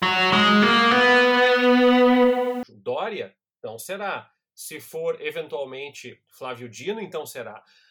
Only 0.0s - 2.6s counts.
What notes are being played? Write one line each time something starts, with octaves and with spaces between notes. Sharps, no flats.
F#3
G#3
A#3
B3